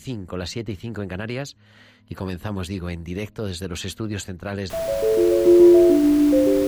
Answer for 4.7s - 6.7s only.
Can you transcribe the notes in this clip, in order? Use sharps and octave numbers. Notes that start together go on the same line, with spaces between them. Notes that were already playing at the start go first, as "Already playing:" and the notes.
E5
C#5
A4
F4
C#5
F4
F4
E5
D4
D4
D4
C5
G4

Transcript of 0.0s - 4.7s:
5, las 7 y 5 en Canarias, y comenzamos, digo, en directo desde los estudios centrales